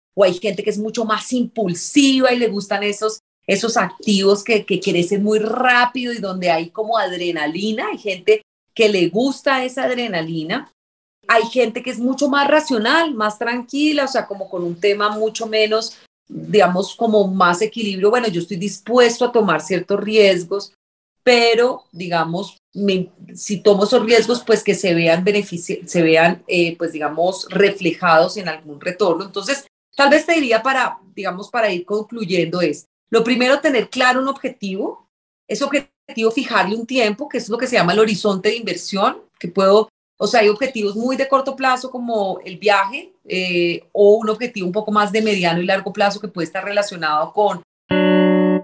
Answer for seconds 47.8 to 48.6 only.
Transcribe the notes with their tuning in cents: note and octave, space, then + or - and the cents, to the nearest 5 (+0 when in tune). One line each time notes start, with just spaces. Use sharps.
F#3 +0 D4 +15